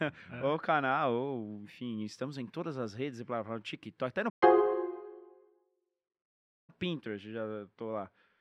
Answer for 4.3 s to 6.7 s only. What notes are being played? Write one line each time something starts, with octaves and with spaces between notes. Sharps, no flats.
F4 F#4 G#4 C5 C6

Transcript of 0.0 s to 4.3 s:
ou o canal, ou, enfim, estamos em todas as redes, blá, blá, TikTok, até no